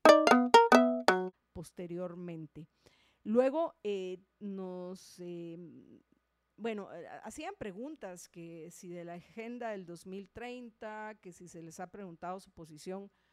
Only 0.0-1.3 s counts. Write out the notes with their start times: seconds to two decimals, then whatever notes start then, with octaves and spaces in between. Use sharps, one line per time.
0.05 D#4 D5
0.27 B3 F5
0.54 A#4
0.72 B3 E5
1.08 F#3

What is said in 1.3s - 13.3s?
posteriormente. Luego eh, nos, eh, bueno, eh, hacían preguntas que si de la agenda del 2030, que si se les ha preguntado su posición